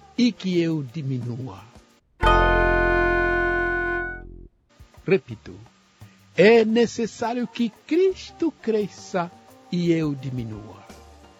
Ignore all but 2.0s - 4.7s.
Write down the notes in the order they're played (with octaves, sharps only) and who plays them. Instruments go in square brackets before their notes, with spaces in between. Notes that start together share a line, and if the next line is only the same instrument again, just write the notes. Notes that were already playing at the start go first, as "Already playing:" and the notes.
[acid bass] F1 [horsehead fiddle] F4 [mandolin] A4 D#5 [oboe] F#5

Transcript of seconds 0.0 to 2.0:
e que eu diminua.